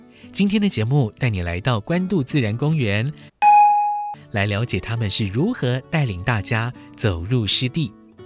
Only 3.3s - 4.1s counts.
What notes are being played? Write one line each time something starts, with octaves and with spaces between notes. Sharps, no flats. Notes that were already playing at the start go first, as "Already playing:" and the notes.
G#5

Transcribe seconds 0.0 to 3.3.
今天的节目带你来到关渡自然公园，